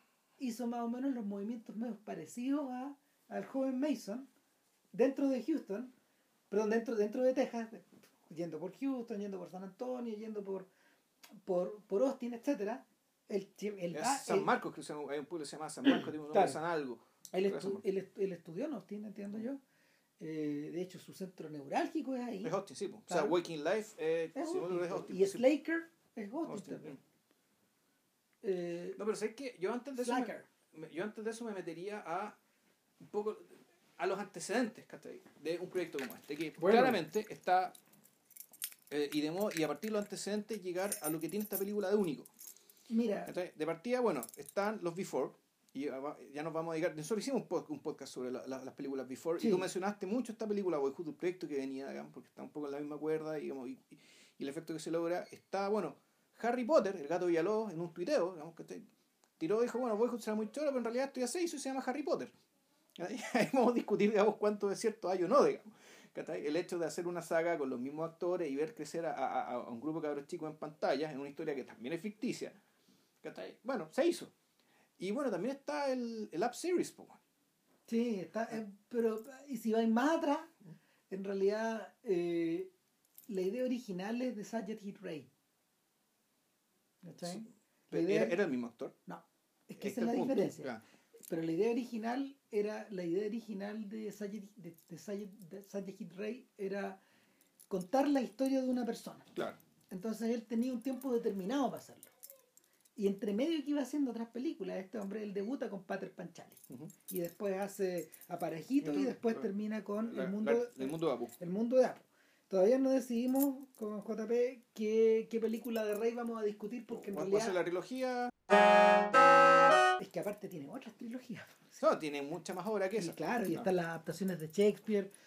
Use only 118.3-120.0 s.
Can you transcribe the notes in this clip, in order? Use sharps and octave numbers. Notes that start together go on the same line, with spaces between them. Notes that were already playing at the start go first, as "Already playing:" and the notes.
F#3 G#3
E3 C4 C#4
F#4 D#5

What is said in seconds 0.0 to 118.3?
hizo más o menos los movimientos menos parecidos a, al joven Mason dentro de Houston, perdón, dentro, dentro de Texas, yendo por Houston, yendo por San Antonio, yendo por, por, por Austin, él Es va- San Marcos, que hay un pueblo que se llama San Marcos, tiene un nombre San algo. él, estu- estu- estudió en Austin, entiendo yo. Eh, de hecho, su centro neurálgico es ahí. Es Austin, sí. po. O sea, Waking Life eh, Es Austin, es Austin, y sí. Slaker es Austin, Austin, también. Eh, No, pero sabes que yo antes de eso Slacker. me, me- yo antes de eso me metería a un poco a los antecedentes ¿cachai? de un proyecto como este, que Bueno. claramente está eh, y, de modo- y a partir de los antecedentes llegar a lo que tiene esta película de único. mira, ¿cachai? De partida, bueno, están los Before, y ya nos vamos a dedicar, nosotros hicimos un, pod- un podcast sobre la- la- las películas Before, Sí. y tú mencionaste mucho esta película, Boyhood, el proyecto que venía, digamos, porque está un poco en la misma cuerda, digamos, y, y- y el efecto que se logra, está, bueno, Harry Potter, el gato Villalobos, en un tuiteo, digamos, que tiró y dijo, bueno, Boyhood será muy choro, pero en realidad esto ya se hizo y se llama Harry Potter. Ahí vamos a discutir, digamos, cuánto es cierto hay o no, digamos. El hecho de hacer una saga con los mismos actores y ver crecer a, a- a un grupo de cabros chicos en pantalla, en una historia que también es ficticia. Bueno, se hizo. Y bueno, también está el, el App Series, po. Sí, está, eh, pero y si vais más atrás, en realidad eh, la idea original es de Satyajit Ray. ¿Cachai? Sí. La idea- Era, era el mismo actor. No, es que Este esa es la punto, diferencia. Pero la idea original era, la idea original de Satyajit, de, de de Ray era contar la historia de una persona. Claro. Entonces él tenía un tiempo determinado para hacerlo. Y entre medio que iba haciendo otras películas, este hombre él debuta con Pater Panchali. Ujú. Y después hace Aparejito y Ujú. después termina con La- el mundo, la- el mundo de Apu. el mundo de Apu. Todavía no decidimos con JP qué, qué película de Rey vamos a discutir porque en realidad la trilogía.